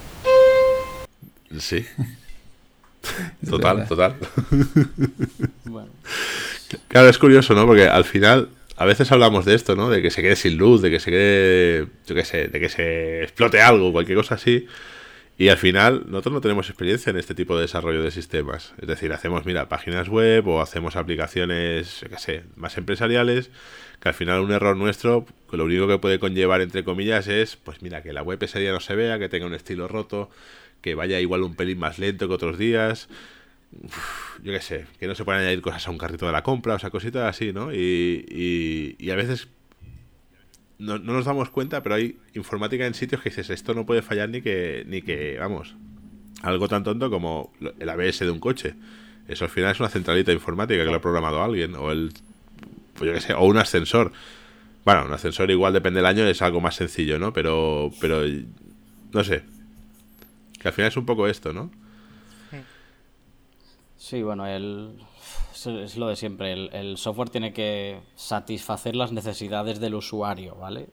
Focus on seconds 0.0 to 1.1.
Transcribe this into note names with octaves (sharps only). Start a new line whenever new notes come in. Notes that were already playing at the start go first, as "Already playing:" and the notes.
C5